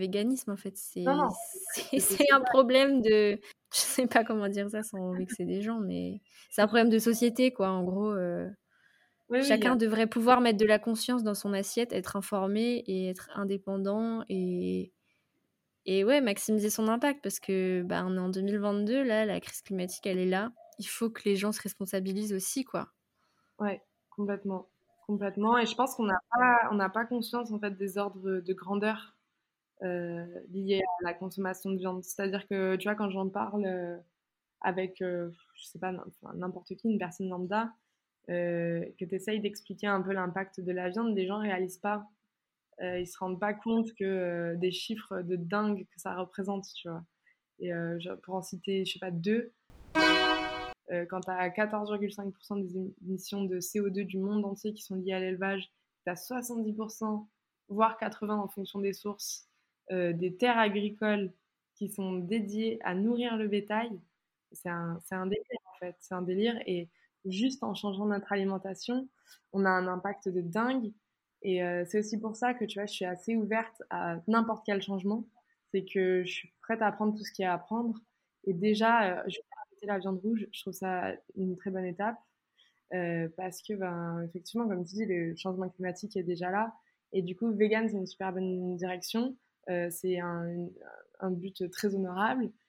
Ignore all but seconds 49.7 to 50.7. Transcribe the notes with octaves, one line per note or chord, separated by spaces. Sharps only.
D#4 F#4 B4